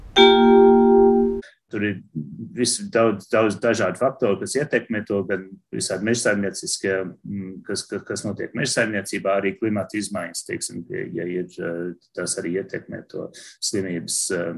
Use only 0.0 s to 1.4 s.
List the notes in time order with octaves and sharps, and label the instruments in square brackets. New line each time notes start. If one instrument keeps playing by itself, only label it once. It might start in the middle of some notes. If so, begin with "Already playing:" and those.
[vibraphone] A#3 F4 G4 G5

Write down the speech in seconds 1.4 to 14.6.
Tur ir visi, daudz, daudz dažādu faktoru, kas ietekmē to, gan visādi mežsaimnieciskie, mm, kas, kas, kas notiek mežsaimniecībā, arī klimata izmaiņas, teiksim, ja ir, tas arī ietekmē to slimības,